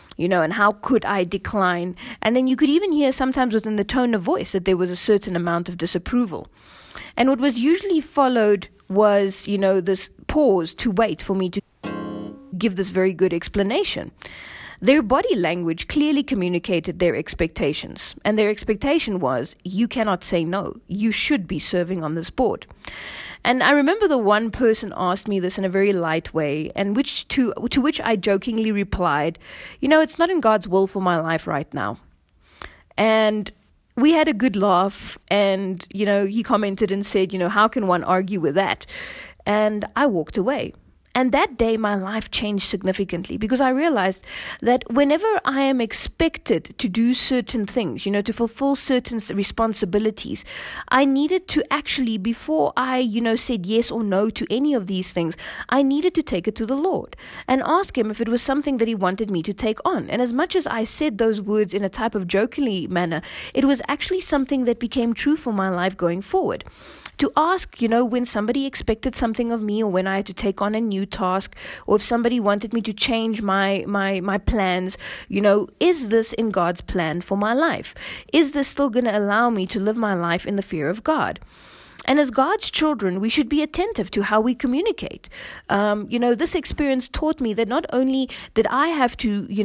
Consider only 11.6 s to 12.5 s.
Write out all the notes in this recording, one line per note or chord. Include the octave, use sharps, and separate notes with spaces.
F2 G#2 C#4 C5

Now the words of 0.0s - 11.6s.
you know, and how could I decline? And then you could even hear sometimes within the tone of voice that there was a certain amount of disapproval. And what was usually followed was, you know, this pause to wait for me to